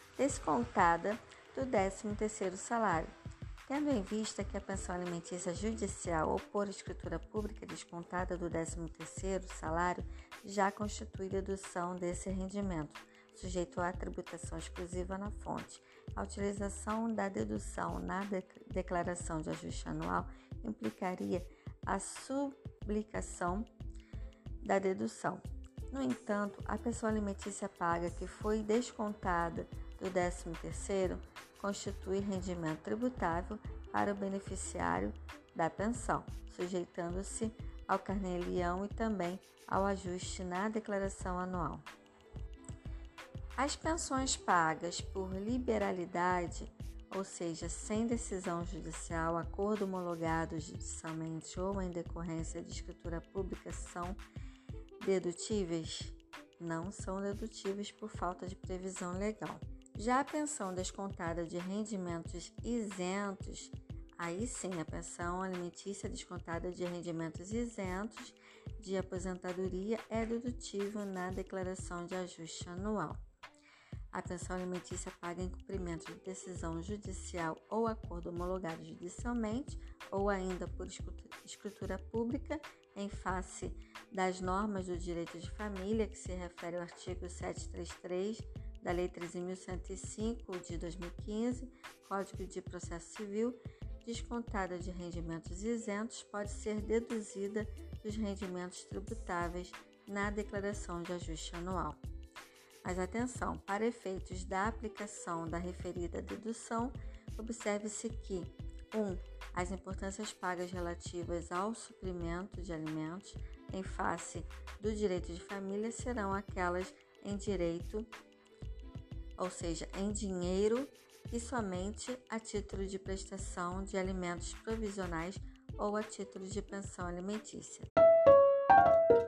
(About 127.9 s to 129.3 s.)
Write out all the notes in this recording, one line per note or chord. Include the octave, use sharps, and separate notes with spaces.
E5
C#5
G5
F5
E5
A#4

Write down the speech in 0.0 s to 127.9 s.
descontada do 13º salário. Tendo em vista que a pensão alimentícia judicial ou por escritura pública descontada do 13º salário já constitui dedução desse rendimento, sujeito à tributação exclusiva na fonte. A utilização da dedução na de declaração de ajuste anual implicaria a sublicação da dedução. No entanto, a pessoa alimentícia paga que foi descontada do 13º constitui rendimento tributável para o beneficiário da pensão, sujeitando-se ao carnê-leão e também ao ajuste na declaração anual. As pensões pagas por liberalidade, ou seja, sem decisão judicial, acordo homologado judicialmente ou em decorrência de escritura pública, são dedutíveis? Não são dedutíveis por falta de previsão legal. Já a pensão descontada de rendimentos isentos, aí sim a pensão alimentícia descontada de rendimentos isentos de aposentadoria é dedutível na declaração de ajuste anual. A pensão alimentícia paga em cumprimento de decisão judicial ou acordo homologado judicialmente, ou ainda por escritura pública, em face das normas do direito de família, que se refere ao artigo 733 da Lei 13.105 de 2015, Código de Processo Civil, descontada de rendimentos isentos, pode ser deduzida dos rendimentos tributáveis na declaração de ajuste anual. Mas atenção, para efeitos da aplicação da referida dedução, observe-se que 1. Um, as importâncias pagas relativas ao suprimento de alimentos em face do direito de família serão aquelas em direito, ou seja, em dinheiro e somente a título de prestação de alimentos provisionais ou a título de pensão alimentícia.